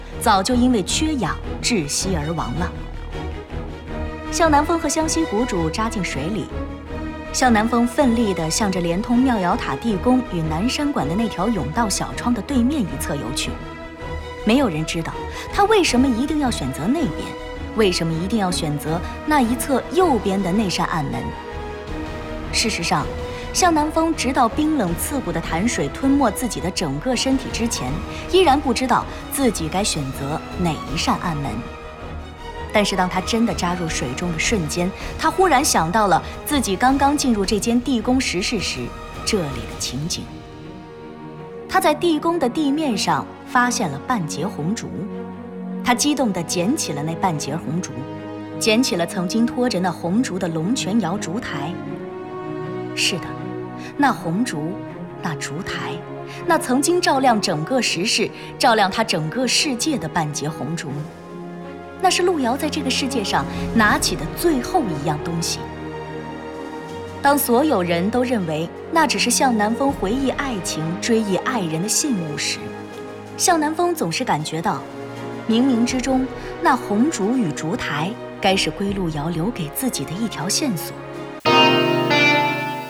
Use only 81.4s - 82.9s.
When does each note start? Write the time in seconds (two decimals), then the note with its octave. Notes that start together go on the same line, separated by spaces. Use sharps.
81.46 C3 D#3 A#3 D#4 F4
82.11 D4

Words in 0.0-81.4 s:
早就因为缺氧窒息而亡了。向南风和湘西谷主扎进水里。向南风奋力地向着连通妙瑶塔地宫与南山馆的那条甬道小窗的对面一侧游去。没有人知道他为什么一定要选择那边，为什么一定要选择那一侧右边的那扇暗门。事实上，向南风直到冰冷刺骨的潭水吞没自己的整个身体之前，依然不知道自己该选择哪一扇暗门。但是当他真的扎入水中的瞬间，他忽然想到了自己刚刚进入这间地宫石室时这里的情景。他在地宫的地面上发现了半截红烛，他激动地捡起了那半截红烛，捡起了曾经拖着那红烛的龙泉窑烛台。是的，那红烛，那烛台，那曾经照亮整个石室、照亮他整个世界的半截红烛。那是路遥在这个世界上拿起的最后一样东西。当所有人都认为那只是向南风回忆爱情、追忆爱人的信物时，向南风总是感觉到，冥冥之中，那红烛与烛台该是归路遥留给自己的一条线索。